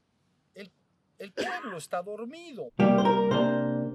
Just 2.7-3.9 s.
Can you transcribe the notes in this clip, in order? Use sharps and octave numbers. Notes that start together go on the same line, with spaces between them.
C3 G3 A#3 G4
C5
A#4
C3 A#3 D4 C5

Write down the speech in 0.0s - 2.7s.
el, el pueblo está dormido.